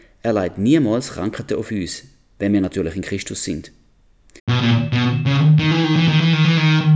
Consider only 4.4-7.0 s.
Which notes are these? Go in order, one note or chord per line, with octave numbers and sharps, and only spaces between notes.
B2
A#2
B2
C#3
D#3
E3
D#3
E3
D#3
E3
D#3
E3
D#3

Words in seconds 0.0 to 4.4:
er leiht niemals Krankheiten auf uns, wenn wir natürlich in Christus sind.